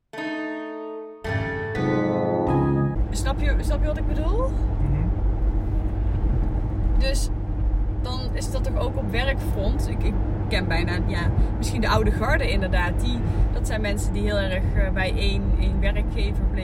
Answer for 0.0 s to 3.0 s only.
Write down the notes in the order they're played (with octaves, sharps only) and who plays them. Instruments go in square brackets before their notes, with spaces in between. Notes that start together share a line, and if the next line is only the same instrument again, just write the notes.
[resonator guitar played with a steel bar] A3 D#4
[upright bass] G#1 F2 [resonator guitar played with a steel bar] C#3 G3 A3
[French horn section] F2 G#2 [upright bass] C3 F#3 [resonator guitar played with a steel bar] B3 [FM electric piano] B6
[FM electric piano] C#2 D#5 G#5 [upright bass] D3 E3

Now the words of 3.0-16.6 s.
Snap je, snap je wat ik bedoel? Mhm. Dus dan is dat toch ook op werkfront. Ik, ik ken bijna, ja, misschien de oude garde inderdaad. Die, dat zijn mensen die heel erg eh, bij één, één werkgever